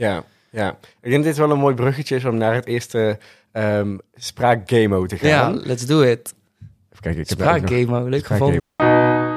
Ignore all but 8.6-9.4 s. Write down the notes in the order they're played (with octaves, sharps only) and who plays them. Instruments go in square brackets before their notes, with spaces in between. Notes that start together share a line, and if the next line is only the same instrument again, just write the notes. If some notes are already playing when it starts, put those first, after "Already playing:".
[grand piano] B2 D#4